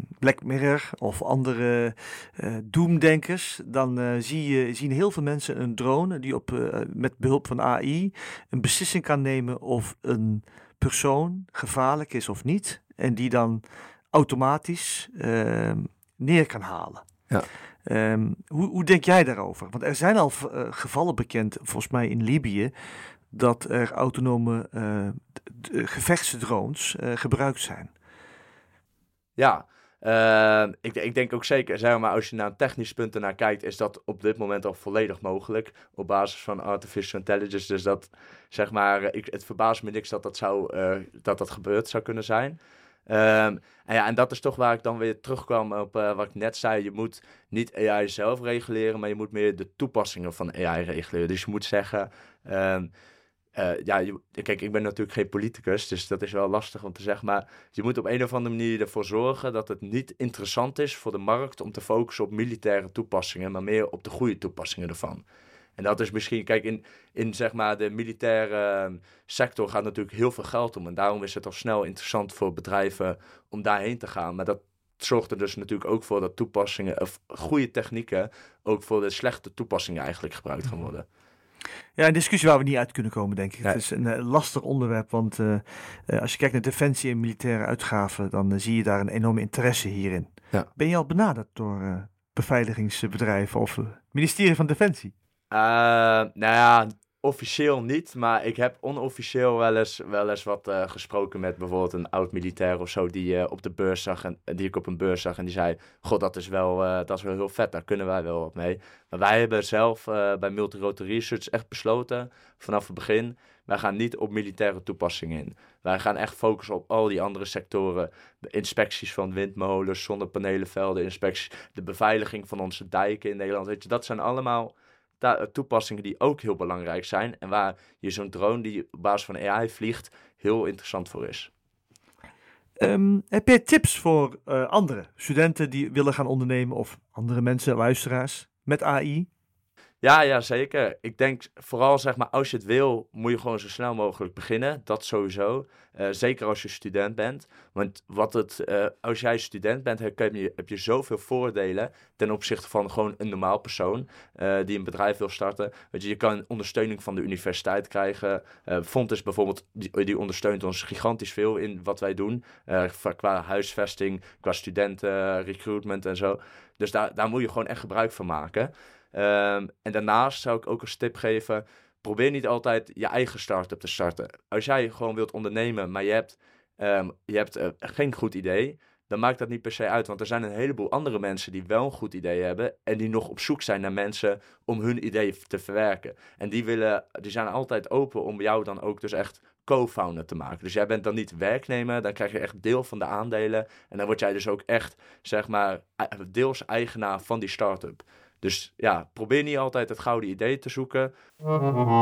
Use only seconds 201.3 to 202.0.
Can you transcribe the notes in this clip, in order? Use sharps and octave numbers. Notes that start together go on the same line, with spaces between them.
D#3
C#3
B2
A#2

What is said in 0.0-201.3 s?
Black Mirror of andere uh, doemdenkers, dan uh, zie je, zien heel veel mensen een drone die op, met behulp van AI een beslissing kan nemen of een persoon gevaarlijk is of niet. En die dan automatisch ehm, neer kan halen. Ja. Um, hoe, hoe, denk jij daarover? Want er zijn al gevallen bekend, volgens mij in Libië, dat er autonome uh, gevechtsdrones uh, gebruikt zijn. Ja, uh, ik, ik, denk ook zeker, zeg maar, als je naar technische punten naar kijkt, is dat op dit moment al volledig mogelijk op basis van artificial intelligence. Dus dat, zeg maar, ik, het verbaast me niks dat dat, zou, dat dat gebeurd zou kunnen zijn. Um, en, ja, en dat is toch waar ik dan weer terugkwam op wat ik net zei. Je moet niet AI zelf reguleren, maar je moet meer de toepassingen van AI reguleren. Dus je moet zeggen, um, uh, ja, je, kijk, ik ben natuurlijk geen politicus, dus dat is wel lastig om te zeggen. Maar je moet op een of andere manier ervoor zorgen dat het niet interessant is voor de markt om te focussen op militaire toepassingen, maar meer op de goede toepassingen ervan. En dat is misschien, kijk, in, in zeg maar de militaire uh, sector gaat natuurlijk heel veel geld om. En daarom is het al snel interessant voor bedrijven om daarheen te gaan. Maar dat zorgt er dus natuurlijk ook voor dat toepassingen, of goede technieken, ook voor de slechte toepassingen eigenlijk gebruikt gaan worden. Ja, een discussie waar we niet uit kunnen komen, denk ik. Het is een uh, lastig onderwerp, want uh, uh, als je kijkt naar defensie en militaire uitgaven, dan zie je daar een enorme interesse hierin. Ja. Ben je al benaderd door beveiligingsbedrijven of het ministerie van Defensie? nou ja, officieel niet, maar ik heb onofficieel wel eens, wel eens wat uh, gesproken met bijvoorbeeld een oud-militair of zo die uh, op de beurs zag en die ik op een beurs zag en die zei, god dat is wel, dat is wel heel vet, daar kunnen wij wel wat mee. Maar wij hebben zelf bij Multirotor Research echt besloten vanaf het begin, wij gaan niet op militaire toepassingen in. Wij gaan echt focussen op al die andere sectoren, de inspecties van windmolens, zonnepanelenvelden, inspecties, de beveiliging van onze dijken in Nederland, weet je, dat zijn allemaal toepassingen die ook heel belangrijk zijn. En waar je zo'n drone die op basis van AI vliegt, heel interessant voor is. Um, heb jij tips voor uh, andere studenten die willen gaan ondernemen of andere mensen, luisteraars, met AI? Ja, ja, zeker. Ik denk vooral, zeg maar, als je het wil, moet je gewoon zo snel mogelijk beginnen. Dat sowieso. Uh, zeker als je student bent. Want wat het, uh, als jij student bent, heb je, heb je zoveel voordelen ten opzichte van gewoon een normaal persoon uh, die een bedrijf wil starten. Weet je, je kan ondersteuning van de universiteit krijgen. Fontes bijvoorbeeld, die, die, ondersteunt ons gigantisch veel in wat wij doen. qua huisvesting, qua studenten, recruitment en zo. Dus daar, daar moet je gewoon echt gebruik van maken. Um, en daarnaast zou ik ook een tip geven: probeer niet altijd je eigen start-up te starten. Als jij gewoon wilt ondernemen, maar je hebt, um, je hebt uh, geen goed idee, dan maakt dat niet per se uit. Want er zijn een heleboel andere mensen die wel een goed idee hebben en die nog op zoek zijn naar mensen om hun idee te verwerken. En die, willen, die zijn altijd open om jou dan ook dus echt co-founder te maken. Dus jij bent dan niet werknemer, dan krijg je echt deel van de aandelen. En dan word jij dus ook echt, zeg maar, deels eigenaar van die start-up. Dus ja, probeer niet altijd het gouden idee te zoeken.